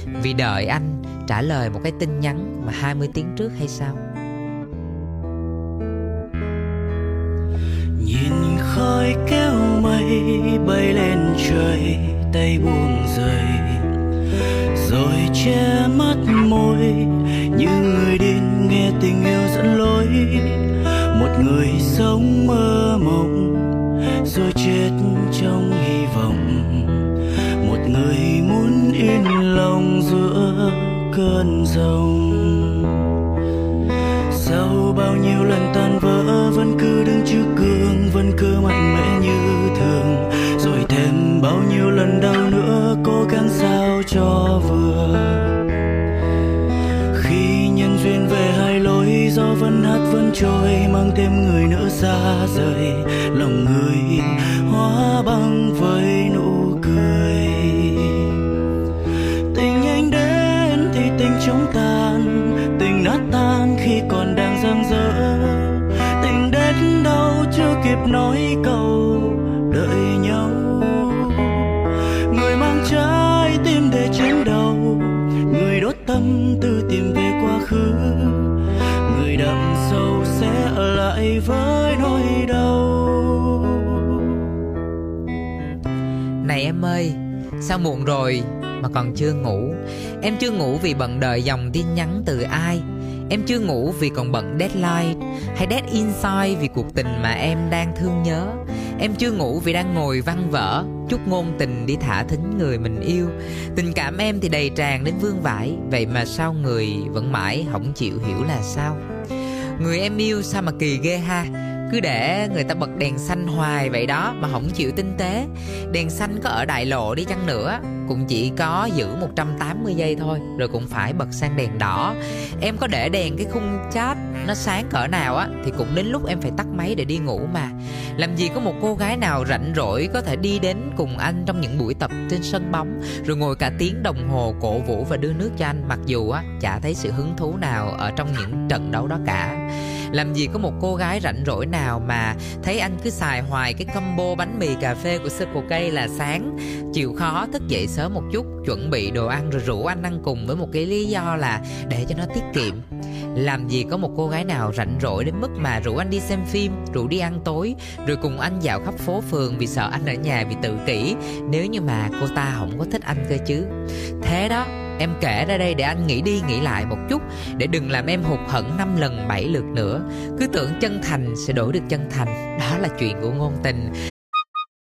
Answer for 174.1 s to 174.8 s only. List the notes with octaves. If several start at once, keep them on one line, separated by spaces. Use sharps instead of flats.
D#6
D#6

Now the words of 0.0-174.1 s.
vì đợi anh trả lời một cái tin nhắn mà 20 tiếng trước hay sao? Nhìn khói kéo mây bay lên trời tay buông rời, rồi che mắt môi như người điên nghe tình yêu dẫn lối. Một người sống mơ mộng, rồi chết trong hy vọng. Một người muốn yên lòng giữa cơn giông sau bao nhiêu lần tan vỡ trôi, mang thêm người nữa xa rời. Lòng người hóa băng với nụ cười. Tình anh đến thì tình chúng ta với nỗi đau. Này em ơi, sao muộn rồi mà còn chưa ngủ? Em chưa ngủ vì bận đợi dòng tin nhắn từ ai. Em chưa ngủ vì còn bận deadline hay dead inside vì cuộc tình mà em đang thương nhớ. Em chưa ngủ vì đang ngồi văn vở chút ngôn tình đi thả thính người mình yêu. Tình cảm em thì đầy tràn đến vương vãi, vậy mà sao người vẫn mãi không chịu hiểu là sao? Người em yêu sao mà kỳ ghê ha? Cứ để người ta bật đèn xanh hoài vậy đó mà không chịu tinh tế. Đèn xanh có ở đại lộ đi chăng nữa, cũng chỉ có giữ 180 giây thôi, rồi cũng phải bật sang đèn đỏ. Em có để đèn cái khung chat nó sáng cỡ nào á, thì cũng đến lúc em phải tắt máy để đi ngủ mà. Làm gì có một cô gái nào rảnh rỗi có thể đi đến cùng anh trong những buổi tập trên sân bóng, rồi ngồi cả tiếng đồng hồ cổ vũ và đưa nước cho anh, mặc dù á, chả thấy sự hứng thú nào ở trong những trận đấu đó cả làm gì có một cô gái rảnh rỗi nào mà thấy anh cứ xài hoài cái combo bánh mì cà phê của Circle K là sáng. Chịu khó, thức dậy sớm một chút, chuẩn bị đồ ăn rồi rủ anh ăn cùng với một cái lý do là để cho nó tiết kiệm. Làm gì có một cô gái nào rảnh rỗi đến mức mà rủ anh đi xem phim, rủ đi ăn tối, rồi cùng anh dạo khắp phố phường vì sợ anh ở nhà bị tự kỷ. Nếu như mà cô ta không có thích anh cơ chứ. Thế đó Em kể ra đây để anh nghĩ đi nghĩ lại một chút Để đừng làm em hụt hẫng năm lần bảy lượt nữa. Cứ tưởng chân thành sẽ đổi được chân thành Đó là chuyện của ngôn tình.